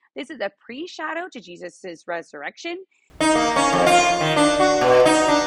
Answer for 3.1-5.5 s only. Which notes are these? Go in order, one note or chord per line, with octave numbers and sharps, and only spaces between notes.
D#4
A#3
C#4
F2
F4
D#3
D4
F#4
B2
D#4
D4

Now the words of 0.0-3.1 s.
This is a pre-shadow to Jesus' resurrection.